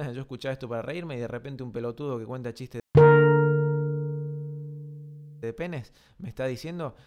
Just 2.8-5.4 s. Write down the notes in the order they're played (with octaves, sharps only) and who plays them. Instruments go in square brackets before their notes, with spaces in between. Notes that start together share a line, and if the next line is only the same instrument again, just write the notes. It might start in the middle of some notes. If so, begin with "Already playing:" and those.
[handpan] D3 A#4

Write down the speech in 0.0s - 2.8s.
Yo escuchaba esto para reírme y de repente un pelotudo que cuenta chistes